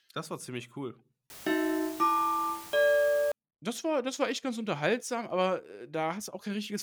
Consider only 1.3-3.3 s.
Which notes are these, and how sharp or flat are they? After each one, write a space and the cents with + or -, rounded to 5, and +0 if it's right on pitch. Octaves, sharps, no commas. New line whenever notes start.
D#4 +20 F#4 +0 E5 +0
E4 +0 A5 +0 D6 +15
A4 +25 D5 -10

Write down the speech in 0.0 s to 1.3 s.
Das war ziemlich cool.